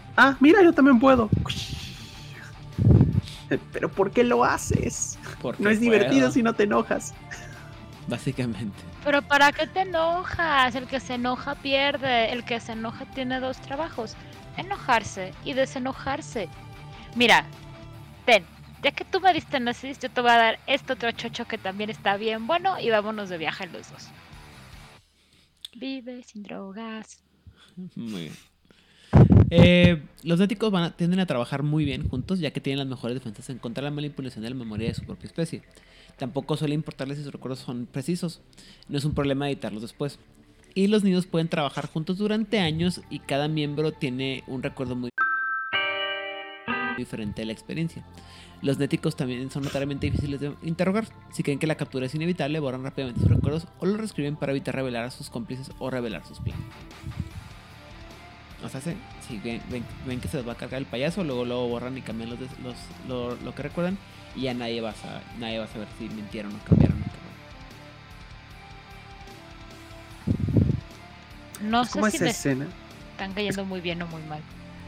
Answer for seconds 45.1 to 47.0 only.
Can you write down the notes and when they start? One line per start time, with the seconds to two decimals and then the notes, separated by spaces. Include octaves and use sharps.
45.18 E6 G6
45.73 D#4 G4 D5
46.68 A#3 B3 G4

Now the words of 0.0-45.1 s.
ah, mira, yo también puedo. Pero ¿por qué lo haces? Porque No es divertido puedo, si no te enojas. Básicamente. Pero ¿para qué te enojas? El que se enoja pierde. El que se enoja tiene dos trabajos. Enojarse y desenojarse. Mira, ten. Ya que tú me diste Nesis, yo te voy a dar este otro chocho que también está bien bueno y vámonos de viaje los dos. Vive sin drogas. Muy bien. Eh, los éticos van a- tienden a trabajar muy bien juntos, ya que tienen las mejores defensas en contra de la manipulación de la memoria de su propia especie. Tampoco suele importarles si sus recuerdos son precisos. No es un problema editarlos después. Y los nidos pueden trabajar juntos durante años y cada miembro tiene un recuerdo muy